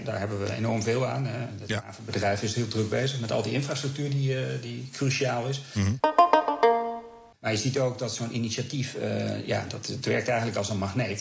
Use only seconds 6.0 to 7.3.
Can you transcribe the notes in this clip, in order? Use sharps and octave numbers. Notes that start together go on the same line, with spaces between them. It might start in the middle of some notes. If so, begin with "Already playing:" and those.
D#4
F4
D#4
D4
A#3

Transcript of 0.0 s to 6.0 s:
Daar hebben we enorm veel aan. Het Ja. bedrijf is heel druk bezig met al die infrastructuur die, die cruciaal is. Mhm.